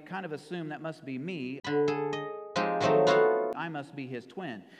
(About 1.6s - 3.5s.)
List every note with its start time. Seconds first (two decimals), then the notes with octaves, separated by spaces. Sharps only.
1.64 D3 B5
1.88 G#4 A4
2.13 D#5
2.56 F3 G#3 C4 D#4 G4
2.80 D#3 F3 F#3 A3 C4 D#4
3.07 B3 F4 F#4 A4 C#5 F5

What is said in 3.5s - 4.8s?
I must be his twin.